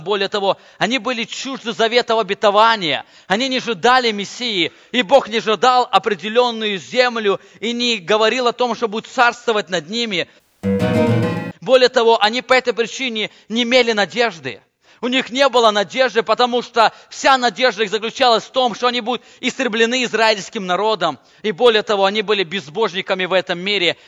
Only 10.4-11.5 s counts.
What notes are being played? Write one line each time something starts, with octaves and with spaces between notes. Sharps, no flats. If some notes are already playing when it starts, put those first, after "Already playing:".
G2
F2 B2 F#3 B3 D4 D#4
A#3 C4 D#4 F#4 A#4
A#2 E3 A#3
F3 C#4
C#4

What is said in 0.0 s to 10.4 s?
Более того, они были чужды завета обетования. Они не ожидали Мессии, и Бог не ожидал определенную землю и не говорил о том, что будет царствовать над ними.